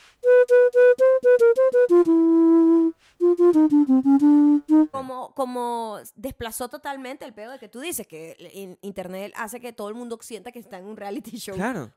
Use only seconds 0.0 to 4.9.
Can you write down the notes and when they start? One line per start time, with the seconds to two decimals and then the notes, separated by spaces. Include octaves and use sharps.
0.25 B4
0.50 B4
0.74 B4
1.00 C5
1.24 B4
1.40 A#4
1.57 C5
1.73 B4
1.90 F4
2.06 E4
3.21 F4
3.38 F4
3.54 D#4
3.71 D4
3.88 C4
4.04 C#4
4.21 D4
4.70 D#4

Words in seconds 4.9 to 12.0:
como, como desplazó totalmente el pedo de que tú dices que internet hace que todo el mundo sienta que está en un reality show Claro.